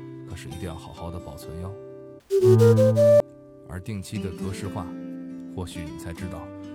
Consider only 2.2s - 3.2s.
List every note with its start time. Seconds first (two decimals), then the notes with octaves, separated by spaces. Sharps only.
2.31 G4
2.41 A2 F#4
2.59 A#4
2.77 C5
2.96 D5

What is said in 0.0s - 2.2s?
可是一定要好好的保存哟。